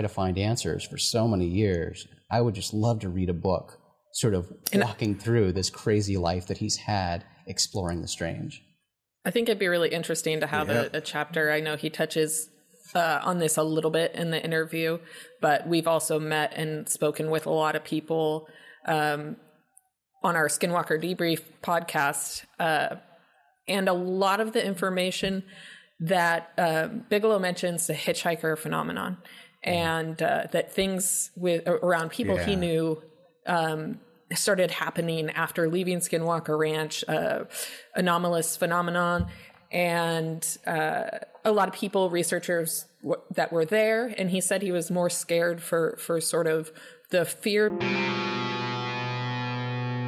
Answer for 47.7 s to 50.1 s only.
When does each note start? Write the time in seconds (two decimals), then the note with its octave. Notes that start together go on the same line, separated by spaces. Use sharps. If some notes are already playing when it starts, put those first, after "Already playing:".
Already playing: F3 G3 G#3
47.81 B2 G3
47.95 C3
48.08 B2